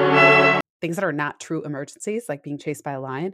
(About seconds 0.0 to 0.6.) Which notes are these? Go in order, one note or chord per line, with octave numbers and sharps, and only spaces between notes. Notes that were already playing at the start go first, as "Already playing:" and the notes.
Already playing: D3 F#3 C#4
E5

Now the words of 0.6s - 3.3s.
things that are not true emergencies, like being chased by a lion.